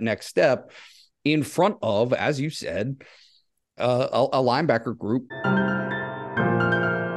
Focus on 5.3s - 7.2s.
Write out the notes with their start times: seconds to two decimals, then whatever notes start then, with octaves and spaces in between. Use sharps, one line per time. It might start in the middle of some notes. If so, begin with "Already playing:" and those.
Already playing: C3 A6
5.44 C3 G3 F6
5.57 G6
5.68 F6
5.91 A6
6.37 A#2 F3 G6
6.60 F6
6.72 G6
6.83 F6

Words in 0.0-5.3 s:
next step in front of, as you said, uh, a, a linebacker group